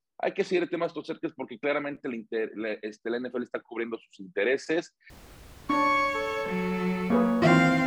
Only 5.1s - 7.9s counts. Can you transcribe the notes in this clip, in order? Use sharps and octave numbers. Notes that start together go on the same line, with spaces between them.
D4 C#5 C#6
A4
F#3
A#3 G#4 B4 C#5
D#3 E3 C4 F4 F5